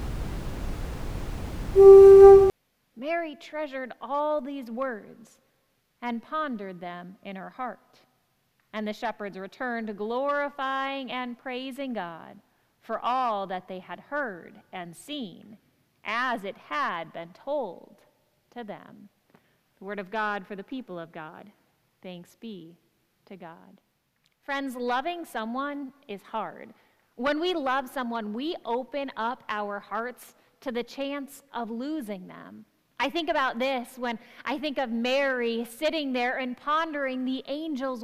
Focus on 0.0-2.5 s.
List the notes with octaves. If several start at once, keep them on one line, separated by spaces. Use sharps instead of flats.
G4